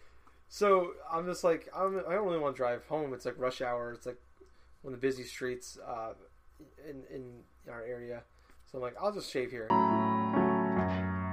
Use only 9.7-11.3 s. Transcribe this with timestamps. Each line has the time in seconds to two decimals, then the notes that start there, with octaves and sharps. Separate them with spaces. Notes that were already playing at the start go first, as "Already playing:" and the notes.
Already playing: A2 F#3 A3 C#4 A#5 B5
9.91 A2
10.33 F#3 A3 C#4
10.76 F#2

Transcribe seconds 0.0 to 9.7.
so I'm just like I'm, I don't really want to drive home. It's like rush hour. It's like one of the busy streets uh, in in our area. So I'm like, I'll just shave here.